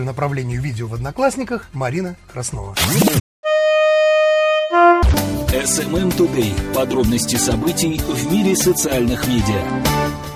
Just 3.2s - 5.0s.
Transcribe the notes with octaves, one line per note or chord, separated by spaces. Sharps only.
D#5
F4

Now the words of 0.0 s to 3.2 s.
направления видео в Одноклассниках Марина Краснова.